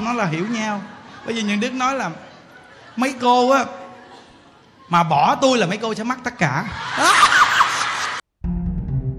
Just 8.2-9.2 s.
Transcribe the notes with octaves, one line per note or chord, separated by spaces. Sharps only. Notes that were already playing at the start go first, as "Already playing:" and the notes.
F3
D#3
A#2
C3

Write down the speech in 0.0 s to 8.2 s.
Nó là hiểu nhau. Bây giờ những đức nói là mấy cô á mà bỏ tôi là mấy cô sẽ mắc tất cả.